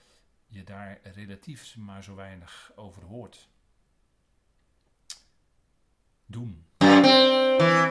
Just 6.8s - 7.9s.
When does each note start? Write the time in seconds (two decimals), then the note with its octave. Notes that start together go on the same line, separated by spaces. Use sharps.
6.81 F#2
7.04 C4
7.60 E3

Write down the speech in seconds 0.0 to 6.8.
je daar relatief maar zo weinig over hoort. Doen.